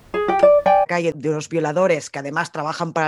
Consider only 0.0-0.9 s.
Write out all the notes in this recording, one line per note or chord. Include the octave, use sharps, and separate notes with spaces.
G#4
G4 G5
D5
D5 G5 G#5